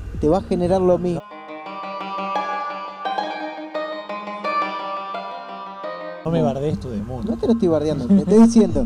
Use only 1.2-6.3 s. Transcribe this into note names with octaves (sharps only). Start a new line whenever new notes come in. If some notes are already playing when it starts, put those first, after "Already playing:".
Already playing: G#3
D#3
D#3
G3
G3
G3
G3
D4 G#5
D4
G3
D4
G#3 G5
G#5
D#4
G5
D#4
D#4
D#4 D#5
G#3
G#3
G#3
D#4 D5
G3
G3
G3
G3 F5
C4
G3
G3
F3 D#5
D#4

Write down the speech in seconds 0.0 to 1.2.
te va a generar lo mismo.